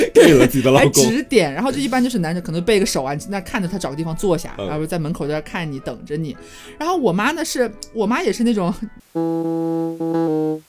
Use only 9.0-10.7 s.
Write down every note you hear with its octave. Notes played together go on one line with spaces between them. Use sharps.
E3
E3
E3
E3
D#3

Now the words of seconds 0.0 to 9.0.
给了自己的老公。指点，然后就一般就是男人可能背个手啊，那看着他找个地方坐下，然后在门口在那看你等着你。然后我妈呢，是我妈也是那种。